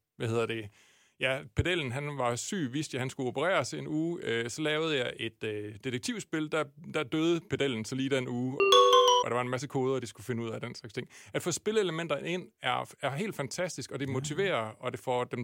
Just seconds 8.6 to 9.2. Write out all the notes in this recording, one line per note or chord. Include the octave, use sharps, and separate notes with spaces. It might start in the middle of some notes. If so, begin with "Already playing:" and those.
Already playing: G4
B4 C#6
B4 C6
B5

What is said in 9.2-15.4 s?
og der var en masse koder, de skulle finde ud af den slags ting. At få spillelementer ind er, er helt fantastisk, og det motiverer, og det får dem